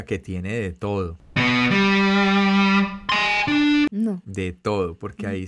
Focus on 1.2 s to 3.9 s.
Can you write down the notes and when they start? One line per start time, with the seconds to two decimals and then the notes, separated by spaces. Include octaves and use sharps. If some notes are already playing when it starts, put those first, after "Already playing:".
1.37 B2 B3
1.71 G3
3.09 G#5 C6
3.48 D4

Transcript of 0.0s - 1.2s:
que tiene de todo.